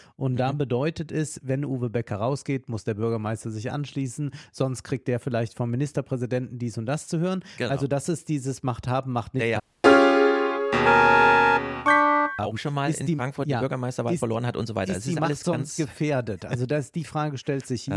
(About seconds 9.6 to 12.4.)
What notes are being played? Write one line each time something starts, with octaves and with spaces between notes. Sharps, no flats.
C#4 F4 G4 G#4 F6
D#2 B2
A#4 G#5 A5
D4 C#6 G6 B6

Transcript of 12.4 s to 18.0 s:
Der ja auch schon mal ist in die, Frankfurt die ja, Bürgermeisterwahl ist, verloren hat und so weiter. Ist, ist die Macht sonst gefährdet? Also das, die Frage stellt sich hier.